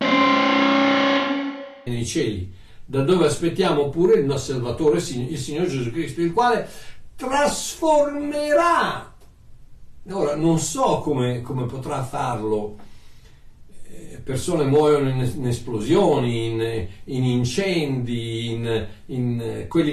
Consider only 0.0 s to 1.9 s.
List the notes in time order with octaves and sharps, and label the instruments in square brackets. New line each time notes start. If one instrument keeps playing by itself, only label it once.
[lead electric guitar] C#4 C5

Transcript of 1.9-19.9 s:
nei cieli da dove aspettiamo pure il nostro Salvatore, il Signore Gesù Cristo, il quale trasformerà. Ora, non so come, come potrà farlo. Eh, persone muoiono in, in esplosioni, in, in incendi, in, in, quelli